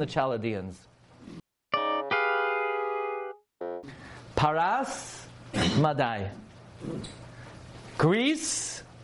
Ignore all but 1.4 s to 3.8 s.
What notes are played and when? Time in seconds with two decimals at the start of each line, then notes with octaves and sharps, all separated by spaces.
1.74 C#3 D#4 D5
2.11 G4 G#4 B4 F5
3.61 F2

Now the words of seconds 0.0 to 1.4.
the Chaldeans.